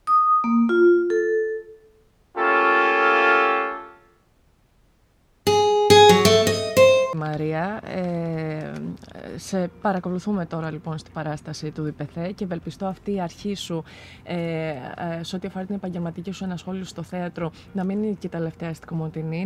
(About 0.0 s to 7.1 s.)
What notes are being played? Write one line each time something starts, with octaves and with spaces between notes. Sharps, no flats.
D#6
A#3
F4
A4
A3 A#3 C#4 F4 G4 A4
G#4
G#4
F#3
A3
D#5
C5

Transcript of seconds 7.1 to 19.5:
Μαρία. Ε, σε παρακολουθούμε τώρα λοιπόν στην παράσταση του ΔΠΘ και ευελπιστώ αυτή η αρχή σου ε, ε, σε ό,τι αφορά την επαγγελματική σου ενασχόληση στο θέατρο να μην είναι και τελευταία στην Κομωτινή,